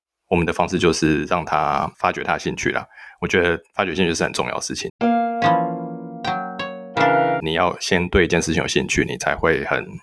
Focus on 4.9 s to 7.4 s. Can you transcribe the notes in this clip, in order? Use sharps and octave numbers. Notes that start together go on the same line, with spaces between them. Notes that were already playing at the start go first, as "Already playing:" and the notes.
A#3 F5
E3 F3 C#4
F#3 G5
C#5
C#3 E3 D4 A#4 F5